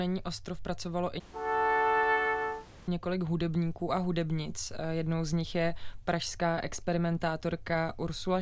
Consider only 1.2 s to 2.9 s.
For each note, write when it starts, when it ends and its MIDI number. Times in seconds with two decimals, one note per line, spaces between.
1.35 2.58 62
1.35 2.58 66
1.35 2.58 69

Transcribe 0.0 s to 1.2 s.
není ostrov pracovalo i